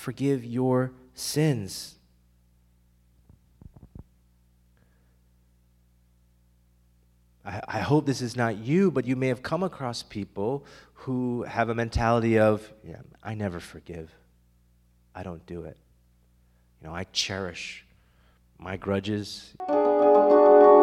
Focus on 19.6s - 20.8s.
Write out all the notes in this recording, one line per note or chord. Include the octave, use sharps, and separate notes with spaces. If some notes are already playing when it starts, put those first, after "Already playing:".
Already playing: F#4
D4 G#4
B3
D4 G#4
G#3
D4 F#4
G#3
D4 F#4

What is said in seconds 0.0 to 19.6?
forgive your sins. I, I hope this is not you, but you may have come across people who have a mentality of, yeah, I never forgive. I don't do it. You know, I cherish my grudges,